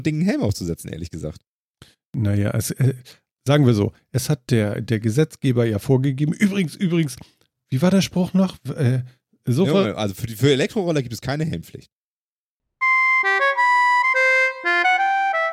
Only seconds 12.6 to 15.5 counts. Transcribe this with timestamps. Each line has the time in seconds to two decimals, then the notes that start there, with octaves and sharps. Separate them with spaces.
12.81 C6
13.24 G4
13.40 C#5
13.57 B5
14.03 C6
14.15 C5
14.65 F4
14.84 F#5
14.98 G5
15.33 E5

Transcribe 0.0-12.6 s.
Ding einen Helm aufzusetzen, ehrlich gesagt. Naja, es, äh, sagen wir so, es hat der, der Gesetzgeber ja vorgegeben. Übrigens, übrigens, wie war der Spruch noch? Äh, so Ja, also für, die, für Elektroroller gibt es keine Helmpflicht.